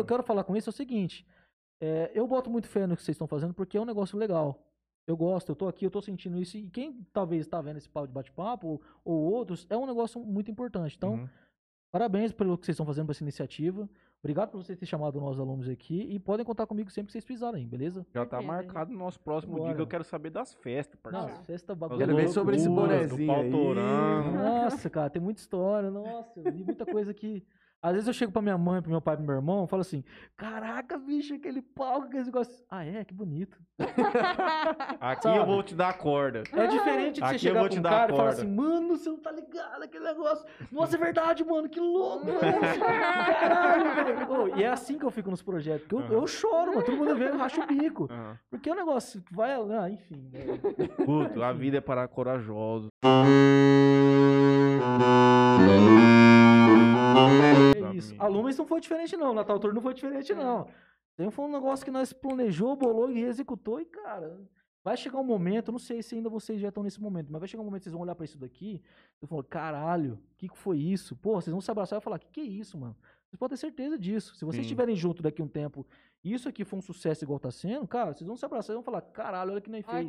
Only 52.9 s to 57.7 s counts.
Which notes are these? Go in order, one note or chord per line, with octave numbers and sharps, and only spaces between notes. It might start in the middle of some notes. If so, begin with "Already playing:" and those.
C3
C#3
B2
B2
F#2
G2
G#2
A2
A#2
A2
A#2
B2
C3
C#3
D3
C#3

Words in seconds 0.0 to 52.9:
eu quero falar com isso é o seguinte. É, eu boto muito fé no que vocês estão fazendo porque é um negócio legal. Eu gosto, eu tô aqui, eu tô sentindo isso. E quem talvez tá vendo esse pau de bate-papo, ou, ou outros, é um negócio muito importante. Então, Uhum. Parabéns pelo que vocês estão fazendo por essa iniciativa. Obrigado por vocês terem chamado nós alunos aqui. E podem contar comigo sempre que vocês precisarem, beleza? Já tá Perfeito, marcado no nosso próximo dia Bora. que eu quero saber das festas, Não, parceiro. festa Das bagulho. Quero ver sobre esse bonezinho. Nossa, cara, tem muita história. Nossa, eu vi muita coisa que. Às vezes eu chego pra minha mãe, pro meu pai, pro meu irmão, e falo assim: Caraca, bicho, aquele palco, aquele negócio. Ah, é? Que bonito. Aqui Sabe? eu vou te dar a corda. É diferente de Aqui você eu chegar vou pra te um dar cara a e falar corda. assim, mano, você não tá ligado aquele negócio. Nossa, é verdade, mano, que louco. mano. Caralho, velho. Ô, e é assim que eu fico nos projetos. Porque eu, Aham. eu choro, mano. Todo mundo vê, eu racho o bico. Aham. Porque é um negócio que vai. Ah, enfim. né? Puto, a vida é para corajosos.